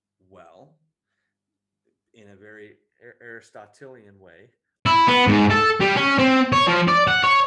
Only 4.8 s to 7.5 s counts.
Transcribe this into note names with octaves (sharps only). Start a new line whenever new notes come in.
E4
B3
G#2
A4
G3
C#4
C4
C#5
F3
D5
F#5
C#5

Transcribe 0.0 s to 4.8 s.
well, in a very Aristotelian way,